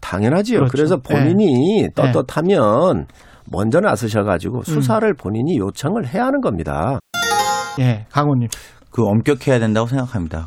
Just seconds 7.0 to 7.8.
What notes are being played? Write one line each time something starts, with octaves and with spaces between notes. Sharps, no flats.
F5
A#4
G#4
C5